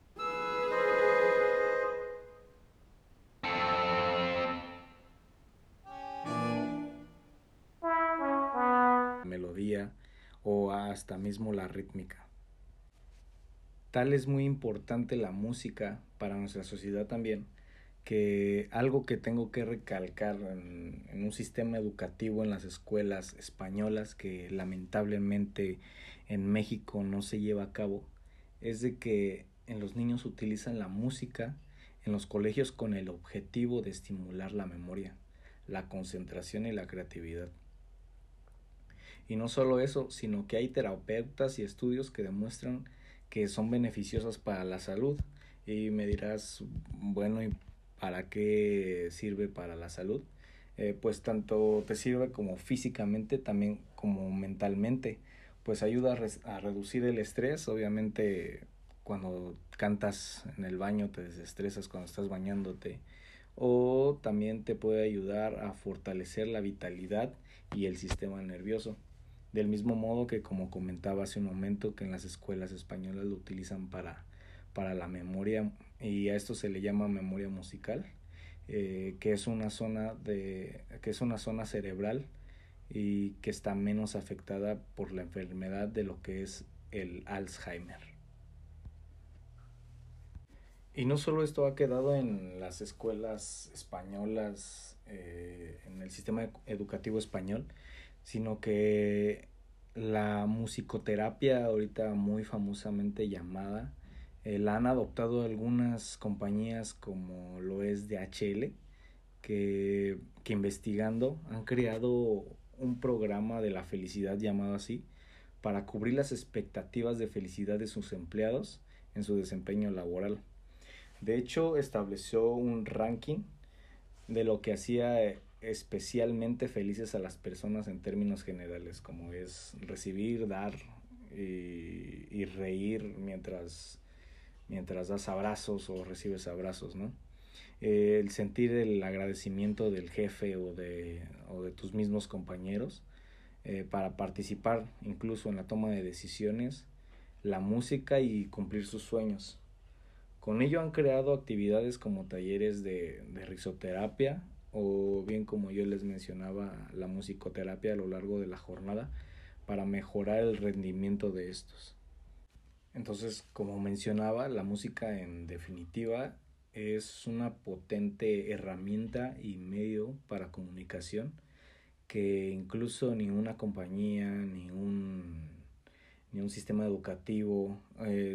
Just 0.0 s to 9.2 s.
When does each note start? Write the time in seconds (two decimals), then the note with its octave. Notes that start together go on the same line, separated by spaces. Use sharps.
0.19 G#4 B4 E6
0.71 C5 D#5
3.44 C4 A4
5.85 C#4 G4
6.25 A#2 E3 D4 D5 G#5
7.83 E4
8.19 C#4
8.54 B3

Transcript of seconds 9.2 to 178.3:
melodía o hasta mismo la rítmica. Tal es muy importante la música para nuestra sociedad también, que algo que tengo que recalcar en, un sistema educativo en las escuelas españolas que lamentablemente en México no se lleva a cabo es de que en los niños utilizan la música en los colegios con el objetivo de estimular la memoria, la concentración y la creatividad. Y no solo eso, sino que hay terapeutas y estudios que demuestran que son beneficiosas para la salud. Y me dirás, bueno, ¿y ¿Para qué sirve para la salud? Eh, pues tanto te sirve como físicamente, también como mentalmente. Pues ayuda a, reducir el estrés, obviamente cuando cantas en el baño te desestresas cuando estás bañándote o también te puede ayudar a fortalecer la vitalidad y el sistema nervioso. Del mismo modo que como comentaba hace un momento que en las escuelas españolas lo utilizan para para la memoria y a esto se le llama memoria musical, eh, que es una zona de que es una zona cerebral y que está menos afectada por la enfermedad de lo que es el Alzheimer. Y no solo esto ha quedado en las escuelas españolas, eh, en el sistema educativo español, sino que la musicoterapia, ahorita muy famosamente llamada, eh, la han adoptado algunas compañías como lo es DHL, que, que investigando han creado un programa de la felicidad llamado así, para cubrir las expectativas de felicidad de sus empleados en su desempeño laboral. De hecho, estableció un ranking de lo que hacía eh, especialmente felices a las personas en términos generales, como es recibir, dar y, reír mientras, mientras das abrazos o recibes abrazos, ¿no? Eh, el sentir el agradecimiento del jefe o de, o de tus mismos compañeros eh, para participar incluso en la toma de decisiones, la música y cumplir sus sueños. Con ello han creado actividades como talleres de, de risoterapia o bien como yo les mencionaba la musicoterapia a lo largo de la jornada para mejorar el rendimiento de estos. Entonces, como mencionaba, la música en definitiva es una potente herramienta y medio para comunicación que incluso ni una compañía, ni un, sistema educativo